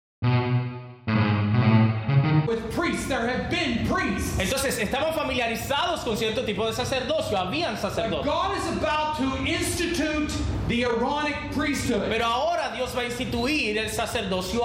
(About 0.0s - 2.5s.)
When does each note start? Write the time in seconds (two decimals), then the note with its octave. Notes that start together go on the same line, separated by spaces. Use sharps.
0.23 B2
1.08 A2
1.15 G#2
1.53 B2
1.62 A2
2.08 C#3
2.24 D#3